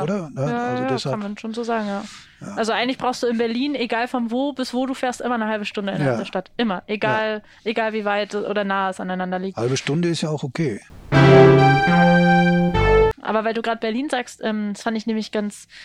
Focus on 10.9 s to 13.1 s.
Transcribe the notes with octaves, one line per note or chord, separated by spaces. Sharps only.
F2 C#3 E4 G4
G5
F3
G1 A4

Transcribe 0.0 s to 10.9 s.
oder? Ne? Ja, also ja, deshalb, kann man schon so sagen, ja. Ja. Also eigentlich brauchst du in Berlin, egal von wo bis wo du fährst, immer eine halbe Stunde in ja. der Stadt. Immer. Egal, ja. egal wie weit oder nah es aneinander liegt. Halbe Stunde ist ja auch okay.